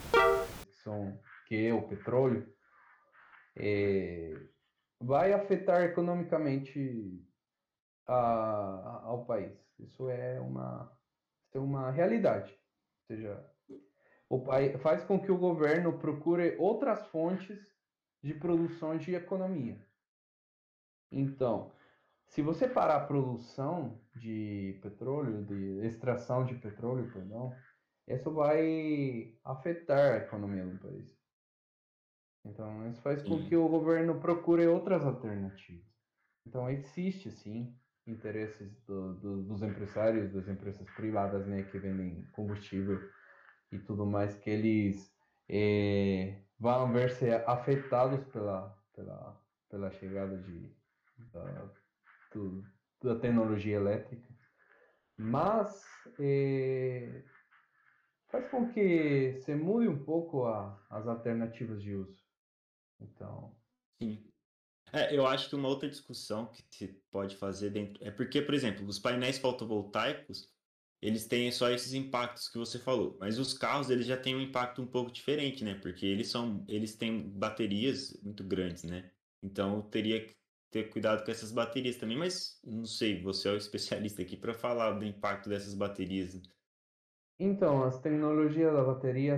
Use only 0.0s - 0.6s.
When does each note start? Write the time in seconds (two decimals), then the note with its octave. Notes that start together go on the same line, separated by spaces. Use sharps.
0.14 A#4
0.16 G4
0.19 E5